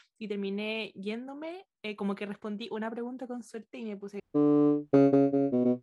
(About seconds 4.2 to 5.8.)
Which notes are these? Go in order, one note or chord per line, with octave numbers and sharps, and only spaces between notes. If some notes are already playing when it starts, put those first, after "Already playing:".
D3
C#3
C#3
C#3
B2
B2